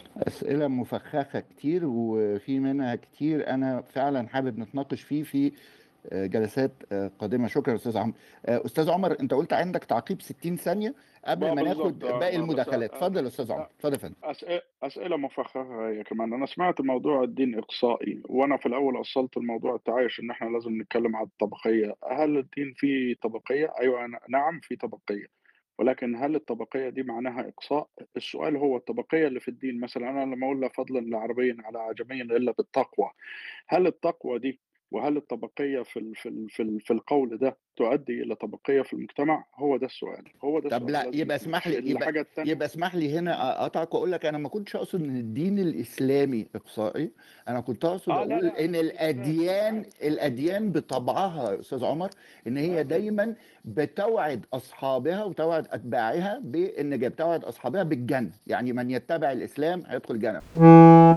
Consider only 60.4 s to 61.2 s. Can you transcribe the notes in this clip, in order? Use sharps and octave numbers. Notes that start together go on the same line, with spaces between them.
E3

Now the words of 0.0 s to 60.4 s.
أسئلة مفخخة كتير وفي منها كتير أنا فعلا حابب نتناقش فيه في آه، جلسات آه، قادمة. شكرا أستاذ عمرو آه، أستاذ عمر أنت قلت عندك تعقيب 60 ثانية قبل ما ناخد باقي المداخلات. اتفضل يا أستاذ عمر. اتفضل يا فندم. أسئلة, أسئلة مفخخة هي كمان. أنا سمعت موضوع الدين إقصائي وأنا في الأول أصلت الموضوع التعايش إن إحنا لازم نتكلم عن الطبقية. هل الدين فيه طبقية؟ أيوة أنا- نعم في طبقية. ولكن هل الطبقية دي معناها إقصاء؟ السؤال هو الطبقية اللي في الدين مثلا أنا لما أقول لا فضلا لعربي على عجمي إلا بالتقوى هل التقوى دي وهل الطبقية في في في, في القول ده تؤدي إلى طبقية في المجتمع؟ هو ده السؤال هو ده طب السؤال لا يبقى. اسمح لي يبقى يبقى اسمح لي هنا أقطعك وأقول لك أنا ما كنتش أقصد إن الدين الإسلامي إقصائي أنا كنت أقصد آه، لا، أقول لا، إن أنا- الأديان الأديان بطبعها يا أستاذ عمر إن هي آه. دايما بتوعد أصحابها وتوعد أتباعها بإن بتوعد أصحابها بالجنة يعني من يتبع الإسلام هيدخل الجنة